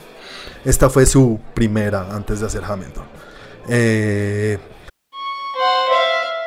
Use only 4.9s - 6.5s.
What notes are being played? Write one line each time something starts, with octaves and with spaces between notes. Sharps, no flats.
C#6
C5 F#5
E5 F5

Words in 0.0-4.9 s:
Esta fue su primera antes de hacer Hamilton. Eh,